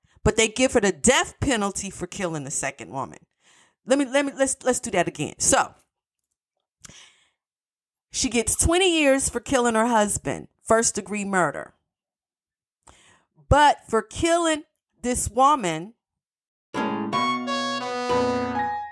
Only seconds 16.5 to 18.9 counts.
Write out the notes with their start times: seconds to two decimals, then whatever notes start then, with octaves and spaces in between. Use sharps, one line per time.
16.74 A2 G#3 C#4
17.13 B2 F5 C#6
17.47 C#5
17.81 B3
18.09 F2 A#2 B4
18.55 G#5 A#6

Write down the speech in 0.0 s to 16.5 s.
but they give her the death penalty for killing the second woman. Let me let me let's let's do that again. So, she gets 20 years for killing her husband, first degree murder. But for killing this woman